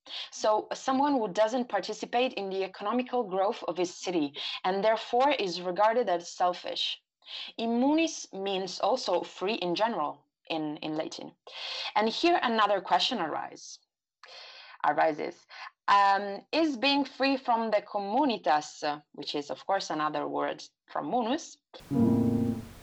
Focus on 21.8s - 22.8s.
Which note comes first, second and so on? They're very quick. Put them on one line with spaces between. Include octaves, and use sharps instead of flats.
C#3 A#3 A2 F2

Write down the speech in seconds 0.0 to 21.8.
So someone who doesn't participate in the economical growth of his city and therefore is regarded as selfish. Immunis means also free in general, in, in Latin. And here another question arise, arises. Um, is being free from the communitas, which is of course another word from munus,